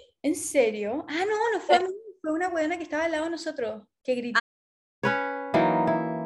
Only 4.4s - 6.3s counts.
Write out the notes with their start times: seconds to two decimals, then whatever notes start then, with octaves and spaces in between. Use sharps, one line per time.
5.03 C#4 B4 C#5
5.54 E3 F#3 A#3 D#4
5.87 E4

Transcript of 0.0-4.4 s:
¿En serio? Ah, no, no fue a mí, fue una weona que estaba al lado de nosotros, que gritó.